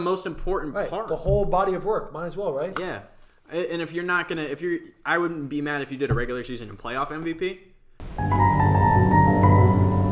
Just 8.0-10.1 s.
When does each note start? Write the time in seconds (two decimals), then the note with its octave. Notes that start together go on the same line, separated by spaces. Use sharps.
8.18 G1 G#5
8.32 F#2 B5
8.39 A#5
8.49 D3
8.60 G1 A5
8.75 A5
8.80 G1 A#5
8.95 F#2
9.11 D3 A#5
9.27 G1
9.42 G1 B5
9.58 F#2
9.74 D3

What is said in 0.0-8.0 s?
most important right. part. The whole body of work, might as well, right? yeah, and if you're not gonna, if you're, I wouldn't be mad if you did a regular season and playoff MVP.